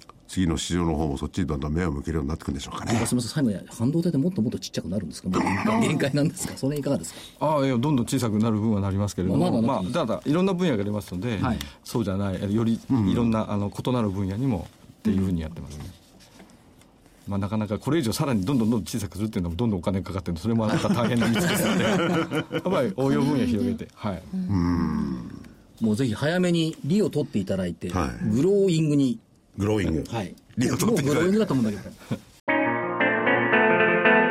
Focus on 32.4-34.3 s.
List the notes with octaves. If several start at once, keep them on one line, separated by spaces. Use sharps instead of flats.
A#2 C#4 D#4
A#2
F3
A3 C4 D4
A#2
B3 C#4
A#2
A3 B3
F3
A3
F3
A3 B3